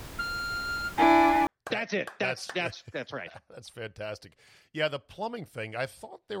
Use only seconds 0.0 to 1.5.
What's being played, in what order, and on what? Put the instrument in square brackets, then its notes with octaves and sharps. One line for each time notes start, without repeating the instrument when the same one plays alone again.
[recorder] F6
[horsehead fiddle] D4 E4 [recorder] G#5